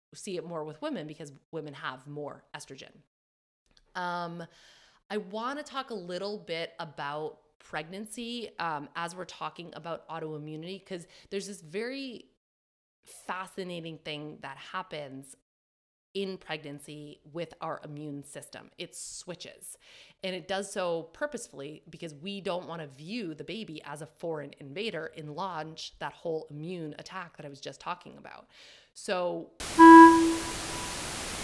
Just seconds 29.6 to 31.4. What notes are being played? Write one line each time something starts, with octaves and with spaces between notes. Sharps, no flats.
E4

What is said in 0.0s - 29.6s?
see it more with women because women have more estrogen. Um, I want to talk a little bit about pregnancy um, as we're talking about autoimmunity because there's this very fascinating thing that happens in pregnancy with our immune system. It switches. And it does so purposefully because we don't want to view the baby as a foreign invader and launch that whole immune attack that I was just talking about. So